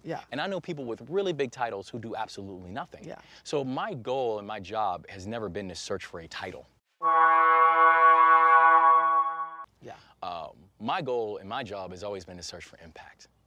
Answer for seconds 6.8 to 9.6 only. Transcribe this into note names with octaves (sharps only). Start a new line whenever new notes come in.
E3 C#6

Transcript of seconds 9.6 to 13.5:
Yeah. Um, my goal and my job has always been to search for impact.